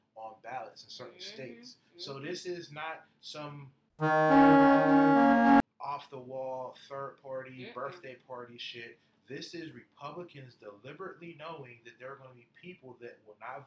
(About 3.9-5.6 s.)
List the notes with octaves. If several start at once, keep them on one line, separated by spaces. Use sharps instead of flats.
D#3
C#4
D#3
C#4
A#3
C#4